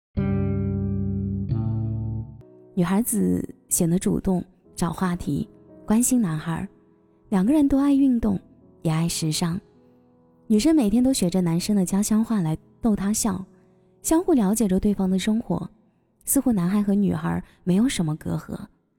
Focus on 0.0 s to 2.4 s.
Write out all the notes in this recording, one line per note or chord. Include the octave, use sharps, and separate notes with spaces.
C#2 G2 G3
C#2 A2